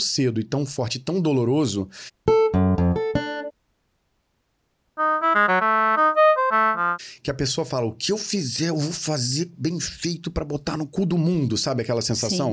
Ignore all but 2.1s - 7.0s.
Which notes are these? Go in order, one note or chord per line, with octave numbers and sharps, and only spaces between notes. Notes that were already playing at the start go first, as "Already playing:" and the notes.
A4
F#2
F2
A4
D4
D#4
E4
G#3
F#3
A3
D#4
D#5
C5
A3
F3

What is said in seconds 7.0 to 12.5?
que a pessoa fala: o que eu fizer, eu vou fazer bem feito para botar no cu do mundo, sabe aquela sensação?